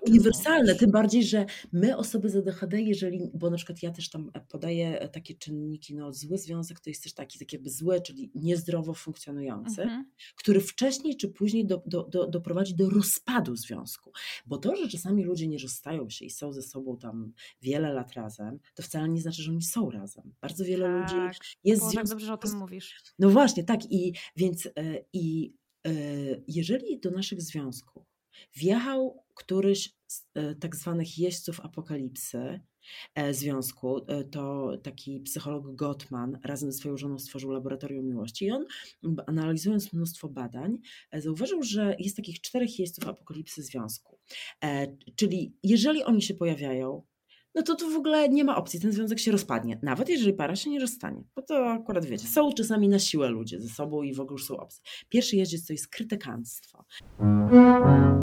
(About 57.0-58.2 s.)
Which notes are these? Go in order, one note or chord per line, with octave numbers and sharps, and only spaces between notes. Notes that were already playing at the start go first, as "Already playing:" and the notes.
G#2
B3
F#2 C#3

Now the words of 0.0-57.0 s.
Uniwersalne, tym bardziej, że my osoby z ADHD, jeżeli, bo na przykład ja też tam podaję takie czynniki, no zły związek to jest też taki, tak jakby zły, czyli niezdrowo funkcjonujący, mhm. który wcześniej czy później do, do, do, doprowadzi do rozpadu związku. Bo to, że czasami ludzie nie rozstają się i są ze sobą tam wiele lat razem, to wcale nie znaczy, że oni są razem. Bardzo wiele tak, ludzi jest... Tak dobrze, że o tym mówisz. No właśnie, tak i więc e, i e, jeżeli do naszych związków wjechał któryś z e, tak zwanych jeźdźców apokalipsy e, związku, e, to taki psycholog Gottman razem ze swoją żoną stworzył laboratorium miłości i on analizując mnóstwo badań zauważył, że jest takich czterech jeźdźców apokalipsy związku. Czyli jeżeli oni się pojawiają, no to tu w ogóle nie ma opcji, ten związek się rozpadnie. Nawet jeżeli para się nie rozstanie. Bo to akurat wiecie, są czasami na siłę ludzie ze sobą i w ogóle już są opcje. Pierwszy jeździec to jest krytykanstwo,